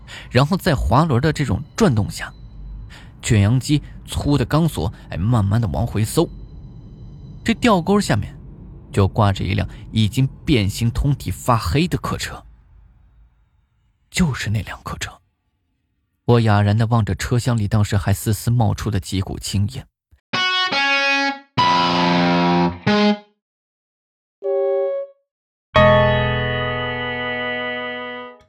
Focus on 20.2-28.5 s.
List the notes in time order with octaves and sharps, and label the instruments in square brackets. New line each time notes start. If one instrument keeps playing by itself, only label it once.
[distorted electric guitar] F#4
C#4
F2 B5
G#3
[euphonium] G4 [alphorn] C#5
[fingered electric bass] E1 G#3 [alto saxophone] B3 [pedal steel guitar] G#4 A4 C#6 [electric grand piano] D#5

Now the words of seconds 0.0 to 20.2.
然后在滑轮的这种转动下，卷扬机粗的钢索哎，慢慢的往回搜。这吊钩下面，就挂着一辆已经变形通体发黑的客车，就是那辆客车。我哑然的望着车厢里当时还丝丝冒出的几股青烟。